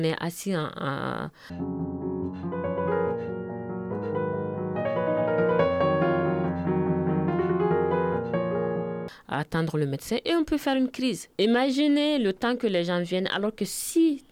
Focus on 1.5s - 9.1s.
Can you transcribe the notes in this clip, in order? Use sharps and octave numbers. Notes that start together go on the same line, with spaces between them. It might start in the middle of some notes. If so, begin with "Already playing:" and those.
Already playing: F2
C#3 F#3
F2
C#3 F#3
F#2
F3
B4
F#2 C#5
B4
F3 G#4
A#4
A#2
F#3
A#2
F#3
G#2 B4
A#4
D#3 F#3 B4
G#2
D#3 F#3
A#2 D#5
C#5
F3 B4
D#4
A#2 D#4
A#4
F3 A#4
B4
F2 C#5
D#3 F#3 C#5
F2 F4
D#3 F#3
F2
D#3 F#3
F2
D#3 F#3
F2 F4
F#4
F3 F#4
G#4
F2 A#4
F3 B4
A#2 A#4
F3 C#5
G#4
A#2 A#4
F3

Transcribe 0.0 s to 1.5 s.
est assis à,